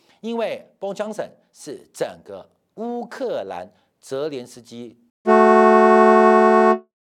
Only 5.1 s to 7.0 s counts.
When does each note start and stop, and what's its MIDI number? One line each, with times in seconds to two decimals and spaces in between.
5.27 6.71 57
5.27 6.71 66